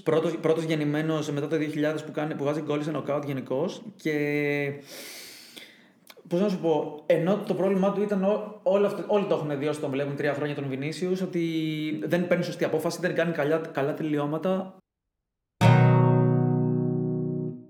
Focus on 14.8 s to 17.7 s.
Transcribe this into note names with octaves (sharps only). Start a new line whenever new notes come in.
B2 D#3 F#3